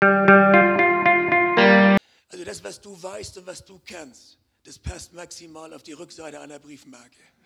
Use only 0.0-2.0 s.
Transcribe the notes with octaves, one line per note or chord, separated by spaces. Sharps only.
G3
G3
F4
F4
F4
F4
G3 A#3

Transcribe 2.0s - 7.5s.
also das, was du weißt und was du kannst, das passt maximal auf die Rückseite einer Briefmarke.